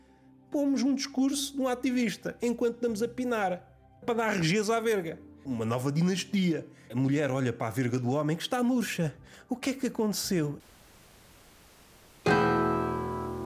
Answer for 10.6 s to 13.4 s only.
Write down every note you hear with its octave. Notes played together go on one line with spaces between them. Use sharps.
E1 A3 E4 F#4 G#4 G6